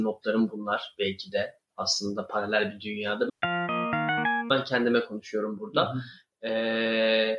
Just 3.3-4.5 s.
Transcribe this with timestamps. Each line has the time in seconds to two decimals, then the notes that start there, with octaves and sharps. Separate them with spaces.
3.43 F3 F5
3.69 A#3 D#5
3.93 D#3 F5
4.09 F#5
4.18 A#3
4.25 G#5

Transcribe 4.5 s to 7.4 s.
Ben kendime konuşuyorum burada. E,